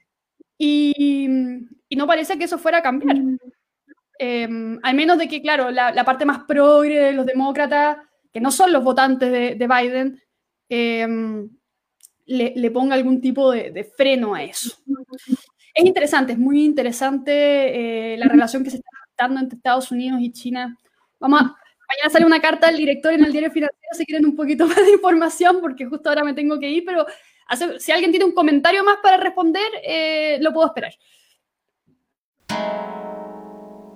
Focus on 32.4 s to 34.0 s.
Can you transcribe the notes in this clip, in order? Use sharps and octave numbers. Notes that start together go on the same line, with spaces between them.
F#3 G#3 A3 C4 D#4 E4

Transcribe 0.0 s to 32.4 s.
y, no parece que eso fuera a cambiar. Em, al menos de que, claro, la, parte más progre de los demócratas, que no son los votantes de, Biden, em, le, ponga algún tipo de, freno a eso. Es interesante, es muy interesante eh, la relación que se está dando entre Estados Unidos y China. Vamos a, mañana sale una carta al director en el diario financiero si quieren un poquito más de información, porque justo ahora me tengo que ir, pero si alguien tiene un comentario más para responder, eh, lo puedo esperar.